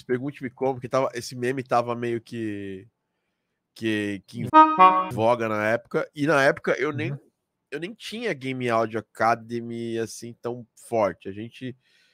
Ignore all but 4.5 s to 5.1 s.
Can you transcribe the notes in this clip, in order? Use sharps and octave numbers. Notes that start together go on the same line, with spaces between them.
D#4
F#3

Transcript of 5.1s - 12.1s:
voga na época. E na época eu nem. Uhum. Eu nem tinha Game Audio Academy assim tão forte. A gente.